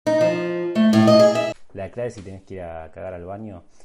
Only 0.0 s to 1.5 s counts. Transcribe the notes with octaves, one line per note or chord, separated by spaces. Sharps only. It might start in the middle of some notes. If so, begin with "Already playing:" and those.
D#4
F3
A3
A2
D#5
G#4
E5